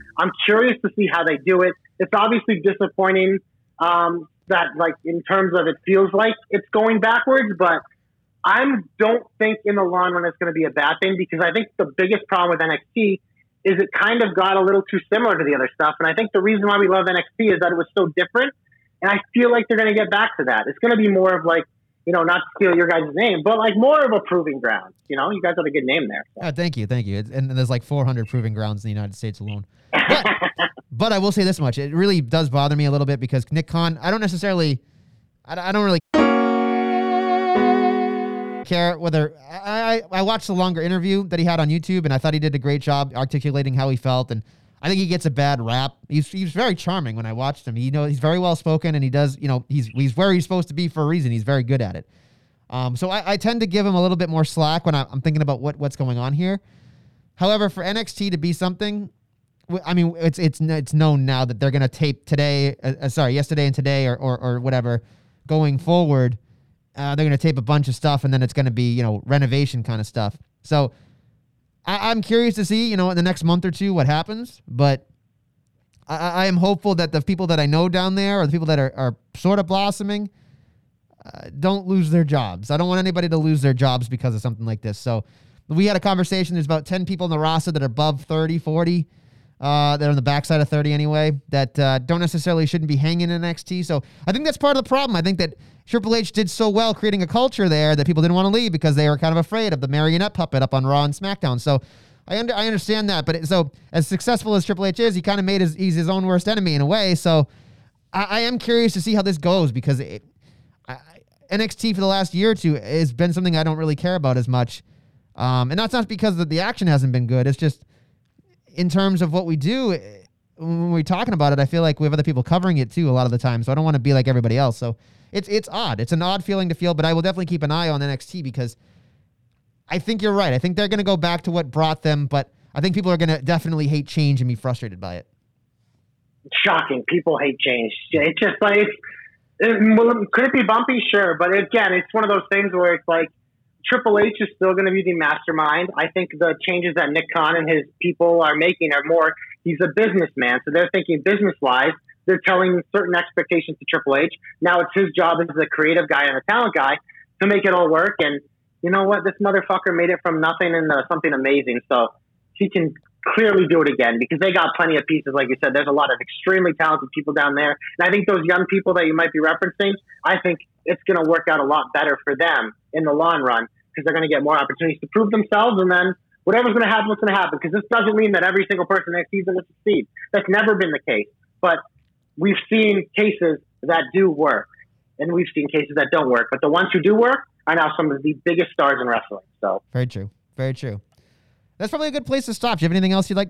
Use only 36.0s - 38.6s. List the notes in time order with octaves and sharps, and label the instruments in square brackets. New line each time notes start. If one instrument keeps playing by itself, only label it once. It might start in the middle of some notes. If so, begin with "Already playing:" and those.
[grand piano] D#4
[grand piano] A#3 C#4 [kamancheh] F#4
[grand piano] G#3 B3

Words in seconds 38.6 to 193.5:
care whether I, I I watched the longer interview that he had on YouTube, and I thought he did a great job articulating how he felt. And I think he gets a bad rap. He's he's very charming when I watched him. You know, he's very well spoken, and he does. You know, he's he's where he's supposed to be for a reason. He's very good at it. Um, so I, I tend to give him a little bit more slack when I, I'm thinking about what what's going on here. However, for NXT to be something, I mean, it's it's it's known now that they're to tape today. Uh, uh, sorry, yesterday and today, or or, or whatever, going forward. Uh, they're going to tape a bunch of stuff, and then it's going to be you know renovation kind of stuff. So I, I'm curious to see you know in the next month or two what happens, but. I, I am hopeful that the people that I know down there, or the people that are, are sort of blossoming, uh, don't lose their jobs. I don't want anybody to lose their jobs because of something like this. So we had a conversation. There's about 10 people in the roster that are above 30, 40. Uh, that are on the backside of 30 anyway, that uh, don't necessarily shouldn't be hanging in NXT. So I think that's part of the problem. I think that Triple H did so well creating a culture there that people didn't want to leave because they were kind of afraid of the marionette puppet up on Raw and SmackDown. So I under, I understand that, but it, so as successful as Triple H is, he kind of made his he's his own worst enemy in a way. So I, I am curious to see how this goes because it, I, NXT for the last year or two has been something I don't really care about as much. Um, and that's not because the, the action hasn't been good. It's just in terms of what we do eh, when we're talking about it. I feel like we have other people covering it too a lot of the time. So I don't want to be like everybody else. So it's it's odd. It's an odd feeling to feel, but I will definitely keep an eye on NXT because I think you're right. I think they're going to go back to what brought them, but I think people are going to definitely hate change and be frustrated by it. shocking. People hate change. It's just like, it's, could it be bumpy? Sure. But again, it's one of those things where it's like Triple H is still going to be the mastermind. I think the changes that Nick Khan and his people are making are more, he's a businessman. So they're thinking business wise. They're telling certain expectations to Triple H. Now it's his job as the creative guy and the talent guy to make it all work. And you know what? This motherfucker made it from nothing into something amazing. So he can clearly do it again because they got plenty of pieces. Like you said, there's a lot of extremely talented people down there. And I think those young people that you might be referencing, I think it's going to work out a lot better for them in the long run because they're going to get more opportunities to prove themselves. And then whatever's going to happen, what's going to happen. Because this doesn't mean that every single person next season will succeed. That's never been the case. But we've seen cases that do work. And we've seen cases that don't work. But the ones who do work are now some of the biggest stars in wrestling. So Very true. Very true. That's probably a good place to stop. Do you have anything else you'd like